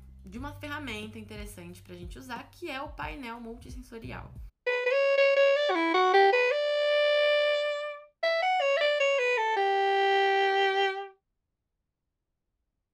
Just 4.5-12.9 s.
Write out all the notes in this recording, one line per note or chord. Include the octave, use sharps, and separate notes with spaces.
B4
B4
C#5
C#5
C#5
D5
F#4
E4
F#4
G4
B4
D5
E5
F#5
C#5
E5
D5
C#5
B4
A4
G4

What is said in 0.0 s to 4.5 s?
de uma ferramenta interessante para a gente usar que é o painel multissensorial.